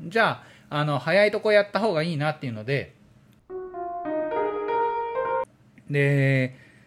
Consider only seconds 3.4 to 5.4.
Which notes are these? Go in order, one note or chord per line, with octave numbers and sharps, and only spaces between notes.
F#4
F4
D#4
A#4
G#4
A#4
C5
A#4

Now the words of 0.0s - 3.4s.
じゃあ、あの、早いとこやった方がいいなっていうので、